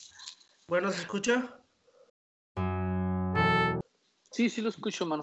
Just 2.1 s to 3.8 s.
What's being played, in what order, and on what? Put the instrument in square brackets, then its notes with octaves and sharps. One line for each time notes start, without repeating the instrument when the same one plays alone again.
[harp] F#2
[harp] E1 [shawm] A4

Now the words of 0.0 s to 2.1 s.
Bueno, ¿se escucha?